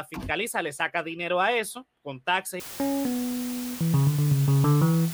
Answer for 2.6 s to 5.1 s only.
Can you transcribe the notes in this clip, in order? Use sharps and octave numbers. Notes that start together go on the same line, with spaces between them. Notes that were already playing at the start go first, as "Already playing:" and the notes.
C#4
B3
E3
C#3
D3
D3
C#3
C#3
D3
E3